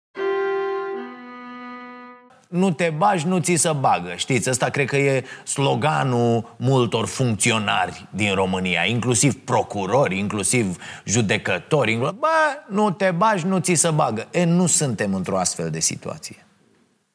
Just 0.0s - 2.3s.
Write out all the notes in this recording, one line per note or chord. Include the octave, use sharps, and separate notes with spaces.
F4 G4
B3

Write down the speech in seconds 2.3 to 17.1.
nu te bagi, nu ți se bagă. Știți, ăsta cred că e sloganul multor funcționari din România, inclusiv procurori, inclusiv judecători. Inclusiv... Bă, nu te bagi, nu ți se bagă. E, nu suntem într-o astfel de situație.